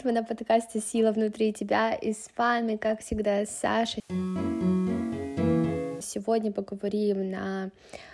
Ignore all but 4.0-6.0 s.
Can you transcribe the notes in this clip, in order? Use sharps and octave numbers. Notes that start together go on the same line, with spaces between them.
F#3
A#3 C#4 E4
F#3
A#3 C#4 E4
C#3
E3 A#3 E4
C#3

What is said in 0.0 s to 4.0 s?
Вы на подкасте «Сила внутри тебя» и с вами, как всегда, Саша.